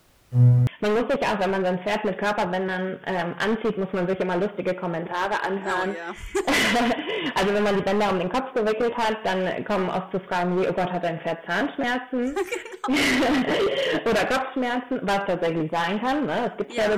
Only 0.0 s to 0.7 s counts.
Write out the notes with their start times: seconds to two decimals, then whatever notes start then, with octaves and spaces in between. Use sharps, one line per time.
0.32 B2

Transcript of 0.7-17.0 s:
Man muss sich auch, wenn man sein Pferd mit Körperbändern ähm, anzieht, muss man sich immer lustige Kommentare anhören. Oh, ja. also wenn man die Bänder um den Kopf gewickelt hat, dann kommen oft so Fragen wie, oh Gott, hat dein Pferd Zahnschmerzen? Genau. Oder Kopfschmerzen, was tatsächlich sein kann. Ne? Es gibt Pferde, ja.